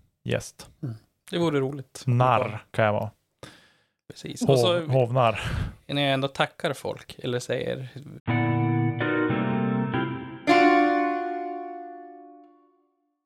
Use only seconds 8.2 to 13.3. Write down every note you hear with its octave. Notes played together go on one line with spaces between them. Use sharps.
A#2 D3 B3 E4 D5 F#5
D#4 F4 F#4 A#4 B4 D5
C3 G3 A3 A#3 C4
C3 C4 E4 F4 G4
D4 F4 F#4